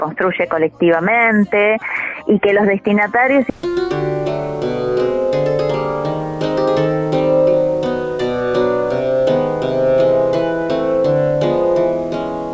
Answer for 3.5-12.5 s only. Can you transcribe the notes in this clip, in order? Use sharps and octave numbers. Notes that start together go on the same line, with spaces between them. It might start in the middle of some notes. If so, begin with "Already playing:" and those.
F4
F#4
D3 G4
F#3 A3
B2
G#3 C4
D3 G#4
A4
G#4
G3 A#3
D#3
G#3 C4 D#4
G4
G#4
D#3 A4
G3 C4 D#4
F#3
B3 D#4
B2 D5
F#3 B3 D4
C3
D#3 G#3 B3
C3
E3 G#3
E3 B4
A3 C4
D3
F3 G#3 B3
E3
G#3 C#4